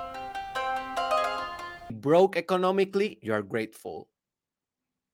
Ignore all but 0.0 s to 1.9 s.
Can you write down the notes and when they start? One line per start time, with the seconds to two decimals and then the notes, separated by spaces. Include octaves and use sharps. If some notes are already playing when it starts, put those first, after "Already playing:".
Already playing: C4 F5
0.14 G4
0.35 G4
0.55 C4 G5
0.76 G4
0.97 C4 F5
1.11 D#5
1.17 G#4
1.24 F5
1.38 F4
1.59 F4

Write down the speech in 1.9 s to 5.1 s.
broke economically, you are grateful.